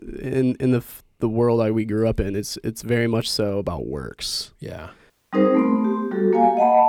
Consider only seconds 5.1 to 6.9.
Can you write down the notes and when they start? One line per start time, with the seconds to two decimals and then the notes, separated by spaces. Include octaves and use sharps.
5.33 G3 C4 D#4 G#4 A#4 C5
5.55 A3 B3 C6
5.84 G4
6.11 G3 F#4 G4 A4
6.33 A#3 F5 G#5
6.57 D#5 F#5 A5 B5